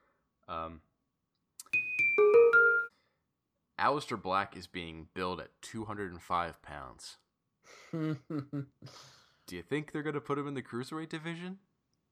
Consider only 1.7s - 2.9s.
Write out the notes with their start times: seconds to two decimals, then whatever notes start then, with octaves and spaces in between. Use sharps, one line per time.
1.73 D#7
1.99 D7
2.18 G#4
2.34 A#4
2.53 F6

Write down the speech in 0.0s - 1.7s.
Um,